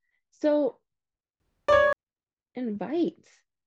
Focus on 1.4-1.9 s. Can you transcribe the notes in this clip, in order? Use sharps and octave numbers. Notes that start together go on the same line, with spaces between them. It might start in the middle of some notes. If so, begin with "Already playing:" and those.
D5
C#5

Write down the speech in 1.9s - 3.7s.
invite